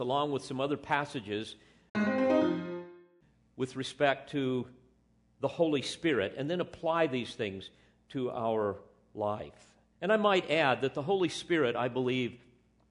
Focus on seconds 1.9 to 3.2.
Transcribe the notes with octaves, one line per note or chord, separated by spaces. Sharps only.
G#3
C4
C4
D#4
F3